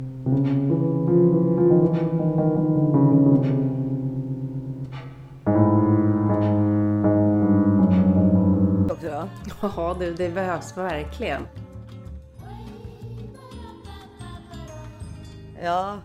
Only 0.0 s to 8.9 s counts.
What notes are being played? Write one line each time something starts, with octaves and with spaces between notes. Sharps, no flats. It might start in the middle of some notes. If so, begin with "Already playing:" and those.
Already playing: C3
C3
C#3
E3
F3
E3
F3
D#3
E3
D#3
D#3
D#3
D3
C#3
C#3
C#3
C3
G#2
A2
G#2
G#2
G2
F#2
G2
G#2
G2
G2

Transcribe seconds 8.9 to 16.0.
också då? Ja, du, det behövs verkligen. Ja,